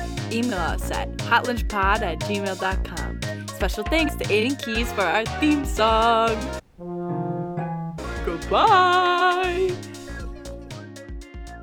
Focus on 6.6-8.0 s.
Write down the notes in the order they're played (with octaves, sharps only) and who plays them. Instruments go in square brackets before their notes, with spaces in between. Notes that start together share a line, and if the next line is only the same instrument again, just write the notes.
[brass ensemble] F3
[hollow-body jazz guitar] C3 D#3 E3
E3 F#5 G#5